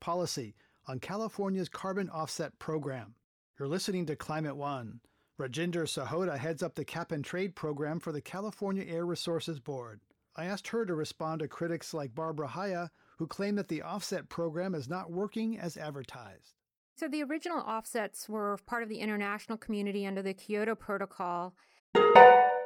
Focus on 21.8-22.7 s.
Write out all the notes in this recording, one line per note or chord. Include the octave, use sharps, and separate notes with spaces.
G#4 A#4
B4 D5 F#5 A#5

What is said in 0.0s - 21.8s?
Policy on California's carbon offset program. You're listening to Climate One. Rajinder Sahota heads up the cap and trade program for the California Air Resources Board. I asked her to respond to critics like Barbara Haya, who claim that the offset program is not working as advertised. So, the original offsets were part of the international community under the Kyoto Protocol,